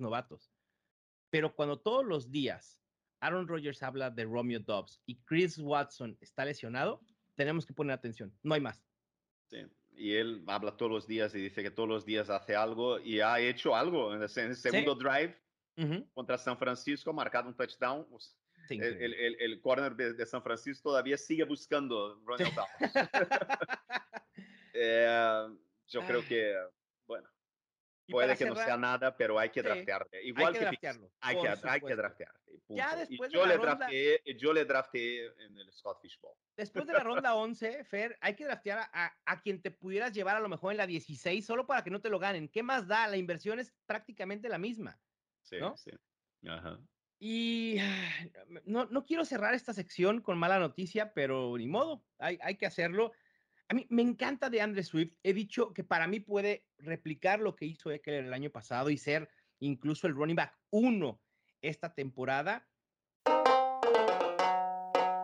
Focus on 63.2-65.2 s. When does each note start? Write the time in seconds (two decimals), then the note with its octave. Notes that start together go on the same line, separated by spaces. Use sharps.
63.26 C4 D#4
63.46 C4
63.83 A#3
63.94 A3
64.08 F#3
64.20 F3
64.39 F#3
64.95 F#3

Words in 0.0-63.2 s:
novatos. Pero cuando todos los días Aaron Rodgers habla de Romeo Dobbs y Chris Watson está lesionado, tenemos que poner atención. No hay más. Sí. Y él habla todos los días y dice que todos los días hace algo y ha hecho algo en el, segundo drive contra San Francisco, marcado un touchdown. el, el, corner de, San Francisco todavía sigue buscando Romeo Dobbs. Eh, yo creo que, bueno, Puede que no sea nada, pero hay que draftearte. Igual hay que, draftearlo. Hay que, hay que draftearte. Ya después yo, de le ronda... yo le drafté en el Scott Fishbowl. Después de la ronda 11, Fer, hay que draftear a, a, quien te pudieras llevar a lo mejor en la 16 solo para que no te lo ganen. ¿Qué más da? La inversión es prácticamente la misma. Sí, sí. Ajá. Y no, no quiero cerrar esta sección con mala noticia, pero ni modo, hay, hay que hacerlo. A mí me encanta de Andre Swift. He dicho que para mí puede replicar lo que hizo Eckler el año pasado y ser incluso el running back uno esta temporada.